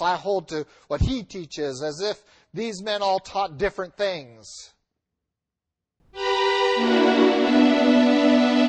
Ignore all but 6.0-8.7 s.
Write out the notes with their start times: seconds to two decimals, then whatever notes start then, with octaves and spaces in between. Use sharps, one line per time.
6.12 G4 B4 A#5 B5
6.75 A#3 D4 E4 F#4
7.37 B3 D4 E5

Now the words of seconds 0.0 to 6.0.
I hold to what he teaches as if these men all taught different things.